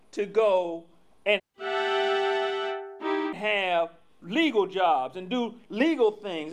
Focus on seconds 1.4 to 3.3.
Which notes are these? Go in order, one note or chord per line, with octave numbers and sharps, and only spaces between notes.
G4 E5 F#5 G5 A5
D#4 E4 G4